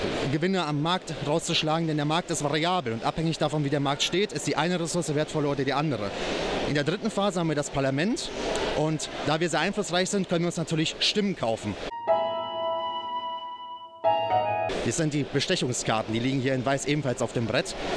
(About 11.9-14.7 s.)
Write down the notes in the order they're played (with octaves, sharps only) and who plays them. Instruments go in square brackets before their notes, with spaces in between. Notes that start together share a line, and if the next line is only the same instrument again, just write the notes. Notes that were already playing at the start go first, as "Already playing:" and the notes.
Already playing: [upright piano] A#5
[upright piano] E5 G#5 [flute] B5
[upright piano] E5 G#5 [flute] A#5
[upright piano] D#5 F#5
[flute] G#5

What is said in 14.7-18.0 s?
Das sind die Bestechungskarten, die liegen hier in Weiß ebenfalls auf dem Brett.